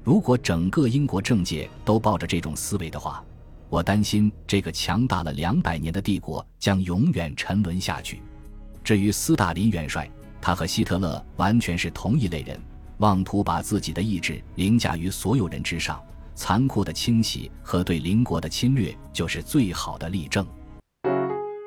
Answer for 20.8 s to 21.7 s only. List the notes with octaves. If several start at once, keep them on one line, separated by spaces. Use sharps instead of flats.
C#3 F#3 C#4 E4 F#4
G#4